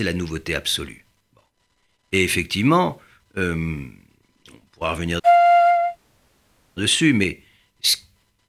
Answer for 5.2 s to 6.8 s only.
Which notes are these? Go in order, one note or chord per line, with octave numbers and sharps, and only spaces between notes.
F5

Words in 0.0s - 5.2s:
la nouveauté absolue. Et effectivement, euh, on pourra revenir